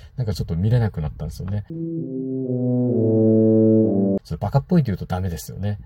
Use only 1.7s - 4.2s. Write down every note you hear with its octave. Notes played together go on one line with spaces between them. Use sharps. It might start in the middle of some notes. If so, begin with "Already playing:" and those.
Already playing: E3
C3
B2
A2
G2